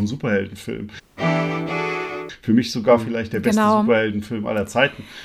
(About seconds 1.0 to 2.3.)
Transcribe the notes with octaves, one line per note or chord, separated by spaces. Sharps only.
E3 B3 D4 E4 G4 A4
E3 D4 F#4 G#4 A4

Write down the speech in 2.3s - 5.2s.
Für mich sogar mhm. vielleicht der beste genau. Superheldenfilm aller Zeiten.